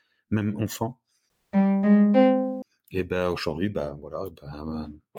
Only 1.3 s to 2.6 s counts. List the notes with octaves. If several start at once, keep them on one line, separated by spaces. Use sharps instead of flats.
G3
G#3
C4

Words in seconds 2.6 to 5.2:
Et ben aujourd'hui, ben voilà, ben,